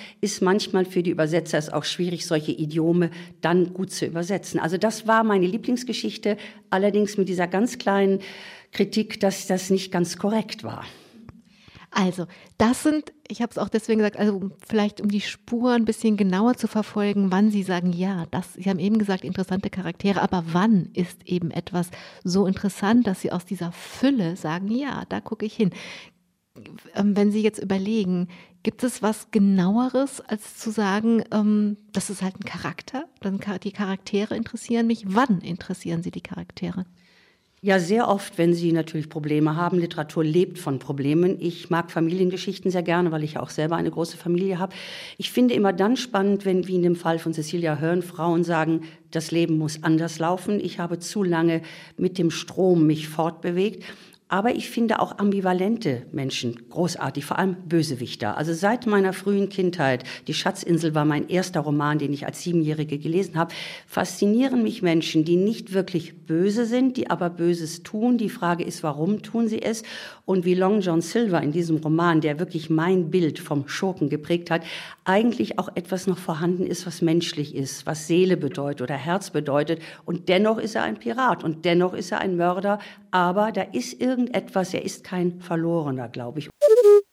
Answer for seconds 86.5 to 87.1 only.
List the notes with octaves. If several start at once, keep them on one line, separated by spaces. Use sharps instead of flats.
D5
A4
B4
G#4